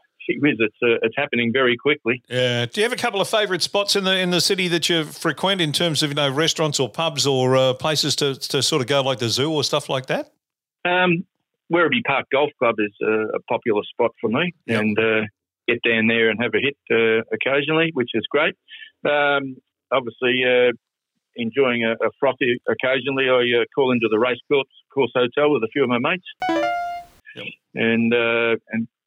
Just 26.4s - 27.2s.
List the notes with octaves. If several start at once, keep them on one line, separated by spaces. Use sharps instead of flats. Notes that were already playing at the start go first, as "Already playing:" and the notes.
F#5
E4
D5
F5